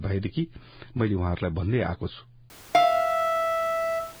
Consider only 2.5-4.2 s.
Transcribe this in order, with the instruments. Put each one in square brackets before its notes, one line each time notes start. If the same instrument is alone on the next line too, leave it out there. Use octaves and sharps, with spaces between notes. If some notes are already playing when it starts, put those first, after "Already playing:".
[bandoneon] E5 [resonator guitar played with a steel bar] F5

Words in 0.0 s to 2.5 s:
भएदेखि मैले उहाँहरूलाई भन्दै आएको छु।